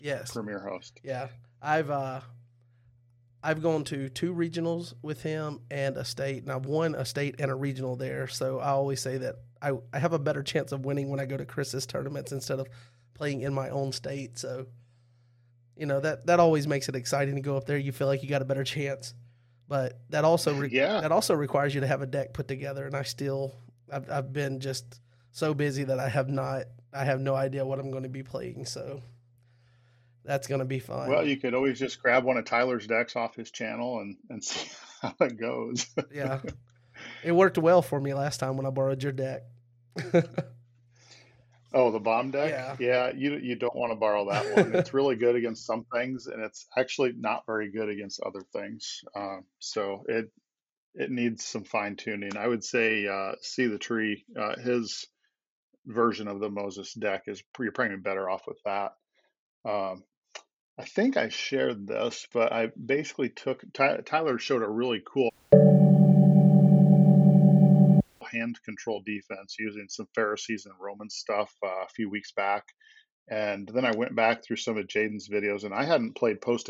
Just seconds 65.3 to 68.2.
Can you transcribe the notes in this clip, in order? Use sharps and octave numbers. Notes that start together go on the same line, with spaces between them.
D3 F#3 G3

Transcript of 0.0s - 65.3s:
Yes, Premier host. yeah. I've uh, I've gone to two regionals with him and a state, and I've won a state and a regional there. So I always say that I, I have a better chance of winning when I go to Chris's tournaments instead of playing in my own state. So, you know that that always makes it exciting to go up there. You feel like you got a better chance, but that also re- Yeah. that also requires you to have a deck put together. And I still I've I've been just so busy that I have not I have no idea what I'm going to be playing. So that's going to be fun. Well, you could always just grab one of Tyler's decks off his channel and, and see how it goes. yeah, it worked well for me last time when I borrowed your deck. Oh, the bomb deck. Yeah. Yeah, you you don't want to borrow that one. it's really good against some things, and it's actually not very good against other things. Um, so it it needs some fine tuning. I would say uh, see the tree. Uh, his version of the Moses deck is you're probably better off with that. Um, I think I shared this, but I basically took Ty, Tyler showed a really cool